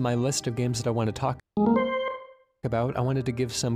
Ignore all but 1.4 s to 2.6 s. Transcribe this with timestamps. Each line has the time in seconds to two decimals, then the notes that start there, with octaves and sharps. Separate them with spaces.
1.57 G#3
1.66 A#3
1.76 C5